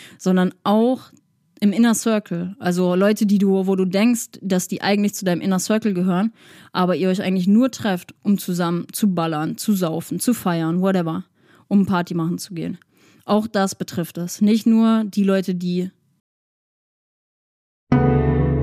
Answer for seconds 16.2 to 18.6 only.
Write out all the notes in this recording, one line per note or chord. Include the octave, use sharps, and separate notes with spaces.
D2 C#3 E3 A3 B3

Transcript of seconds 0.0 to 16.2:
sondern auch im Inner Circle. Also Leute, die du, wo du denkst, dass die eigentlich zu deinem Inner Circle gehören, aber ihr euch eigentlich nur trefft, um zusammen zu ballern, zu saufen, zu feiern, whatever, um Party machen zu gehen. Auch das betrifft es. Nicht nur die Leute, die